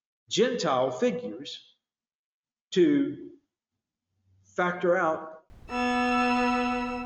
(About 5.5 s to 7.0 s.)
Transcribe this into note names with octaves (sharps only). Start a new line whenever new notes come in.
B3 E6